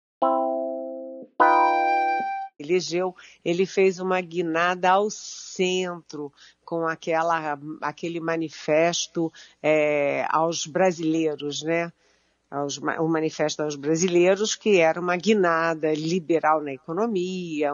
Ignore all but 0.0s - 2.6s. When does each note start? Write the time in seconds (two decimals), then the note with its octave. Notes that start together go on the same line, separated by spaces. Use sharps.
0.22 C4 E4
1.40 D#4 F4 B4 G5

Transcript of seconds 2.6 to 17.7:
elegeu, ele fez uma guinada ao centro, com aquela, aquele manifesto é, aos brasileiros, né? Aos, o Manifesto aos Brasileiros, que era uma guinada liberal na economia,